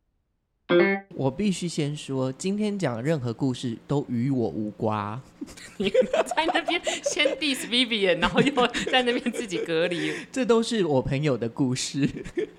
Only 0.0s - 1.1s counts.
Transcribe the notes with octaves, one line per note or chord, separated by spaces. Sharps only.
F3
G3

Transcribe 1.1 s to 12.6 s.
我必须先说，今天讲的任何故事都与我无关。你在那边先 diss Vivian，然后又 在那边自己隔离，这都是我朋友的故事。